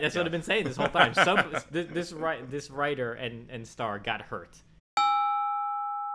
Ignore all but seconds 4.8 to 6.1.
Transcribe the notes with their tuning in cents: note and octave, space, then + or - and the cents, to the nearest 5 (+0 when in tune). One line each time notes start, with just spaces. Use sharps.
G#5 -25 E6 +0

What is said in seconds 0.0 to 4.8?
That's what I've been saying this whole time. Some this this, this writer and, and star got hurt.